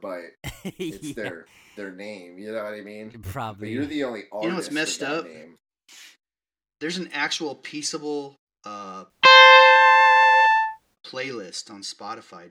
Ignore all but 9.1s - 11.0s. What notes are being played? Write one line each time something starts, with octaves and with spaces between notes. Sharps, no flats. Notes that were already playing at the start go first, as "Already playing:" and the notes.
C5 A5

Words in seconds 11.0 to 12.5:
playlist on Spotify,